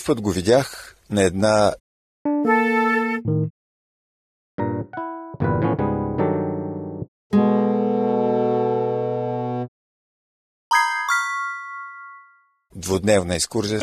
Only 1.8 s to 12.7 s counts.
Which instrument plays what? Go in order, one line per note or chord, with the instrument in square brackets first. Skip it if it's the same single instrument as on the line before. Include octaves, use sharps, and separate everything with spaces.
[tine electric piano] D4
[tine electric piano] A#3 [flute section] A4
[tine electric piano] A2 D#3
[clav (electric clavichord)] G2 A#2 A#5
E4 F#5
G1 E2 A#2 G3 F4 B4
A2 E3 F3 B3 C#4
C#2 G#2 G3 B3 G#4
G2 D#3 F#3 G4 A4
[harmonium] B2 [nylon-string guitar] G#3 [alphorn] A4
[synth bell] A#5 B5 D#6 G6 G#6 C7
C#6 F6 B6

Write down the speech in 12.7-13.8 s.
двудневна екскурзия